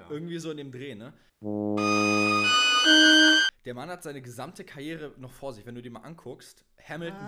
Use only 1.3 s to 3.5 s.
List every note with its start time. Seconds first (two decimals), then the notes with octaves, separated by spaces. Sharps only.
1.44 G#2
1.81 D#6
2.46 F#6
2.86 D#4 G6